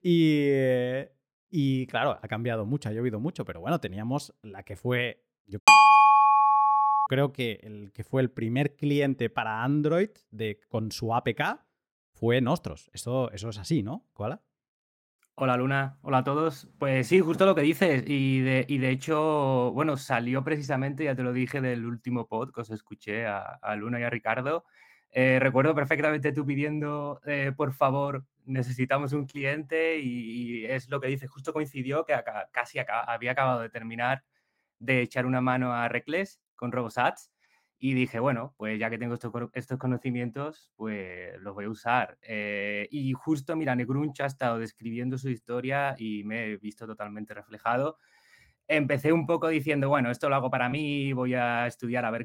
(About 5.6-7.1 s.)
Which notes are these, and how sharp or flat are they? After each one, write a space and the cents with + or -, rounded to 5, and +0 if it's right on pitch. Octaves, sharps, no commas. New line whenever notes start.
G#5 +45 C#6 +0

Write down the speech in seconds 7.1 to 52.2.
creo que el que fue el primer cliente para Android de, con su APK fue Nostros. Eso, eso es así, ¿no? Hola Luna, hola a todos. Pues sí, justo lo que dices. Y de, y de hecho, bueno, salió precisamente, ya te lo dije, del último pod que os escuché a, Luna y a Ricardo. Eh, recuerdo perfectamente tú pidiendo, eh, por favor, necesitamos un cliente y, es lo que dice, justo coincidió que casi había acabado de terminar de echar una mano a Reckless con RoboSats y dije, bueno, pues ya que tengo estos, estos conocimientos, pues los voy a usar. Eh, y justo, mira, Negrunch ha estado describiendo su historia y me he visto totalmente reflejado empecé un poco diciendo, bueno, esto lo hago para mí, voy a estudiar a ver